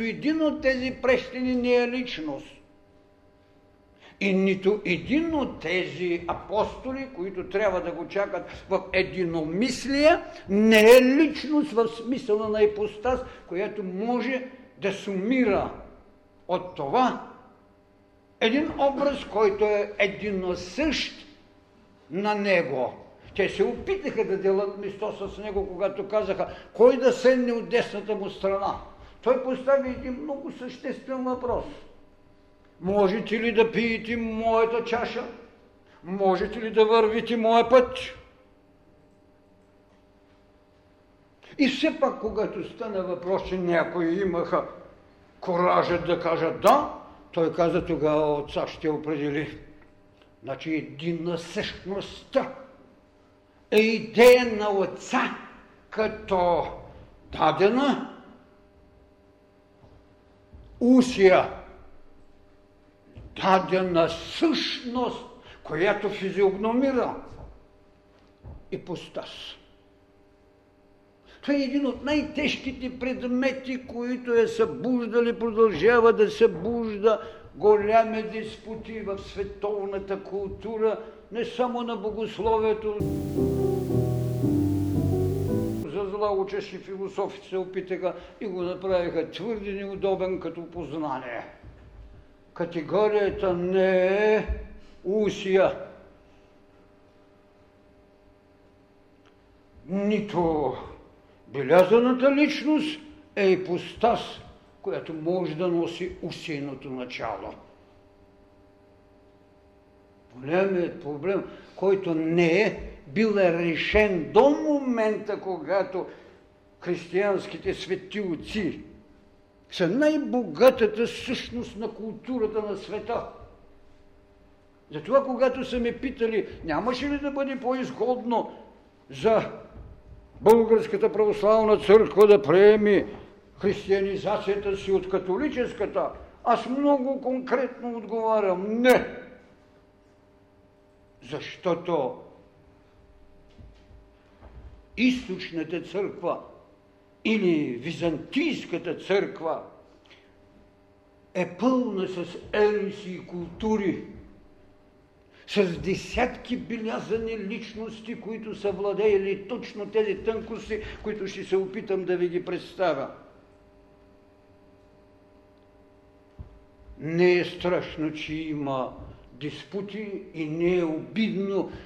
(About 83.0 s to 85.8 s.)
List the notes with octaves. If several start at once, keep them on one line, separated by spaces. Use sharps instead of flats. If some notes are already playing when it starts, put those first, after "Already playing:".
Already playing: F#1 E2 D3 G3
E2 C3 G3 G4
G4
F#4
E2 B2 G3 F#4
A1 G2 D3 G3
G1 F#2 F#3 E4
F#4
G4
A1 A2 G3 B4